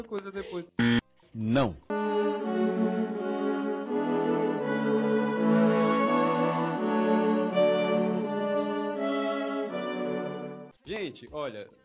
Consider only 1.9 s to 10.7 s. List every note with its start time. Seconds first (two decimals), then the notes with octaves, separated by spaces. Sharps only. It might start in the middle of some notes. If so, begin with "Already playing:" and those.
Already playing: G#3 D4
2.06 G#4
2.43 F#3 A3 C#4 F#4
2.79 F#4
3.15 G#3 C#4 F#4
3.89 E3 G#3 B3 D4 G#4
4.25 A4
4.61 D3 A3 C#4 B4
4.98 B4
5.34 E3 A3 C#4
5.70 C#5
6.07 E3 B3 D4
6.80 F#3 A3 D4 C#5
7.52 D3 F#3 A3 D5
8.26 G#3 D4 D5
8.98 G#3 C#4 E5
9.71 D3 F#3 B3 D5
10.07 D5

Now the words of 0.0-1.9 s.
coisa depois. Não.